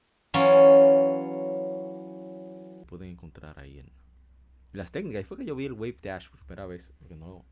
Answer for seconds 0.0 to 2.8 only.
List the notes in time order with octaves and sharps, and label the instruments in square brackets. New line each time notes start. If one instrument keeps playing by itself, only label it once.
[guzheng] E3 F#3 C#4 F4